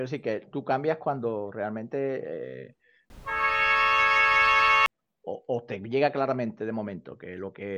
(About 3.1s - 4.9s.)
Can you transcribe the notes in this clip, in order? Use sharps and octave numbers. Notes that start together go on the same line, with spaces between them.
D#4 A4 C#5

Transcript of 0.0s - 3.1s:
decir que tú cambias cuando realmente eh,